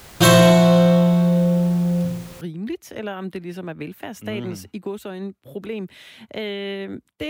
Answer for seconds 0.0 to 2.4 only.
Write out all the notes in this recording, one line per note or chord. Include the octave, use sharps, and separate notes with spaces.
F3 F#4 C5 E5 C#6